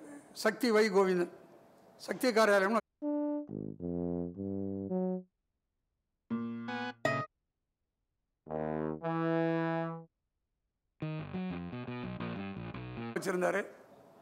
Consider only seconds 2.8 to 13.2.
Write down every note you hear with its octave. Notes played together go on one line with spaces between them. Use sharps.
D4
G#1
F2
G2
F#3
A#2
B3 F#5 G#5
A#2 C#3 D#5 B6
D#2
E3
D#3
G1
F#3
F2
B2
B2
B1
A#1
G2
A#1
B1
A#2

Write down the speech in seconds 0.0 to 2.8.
சக்தி வை கோவிந்தன். சக்தி காரியாலயம்னு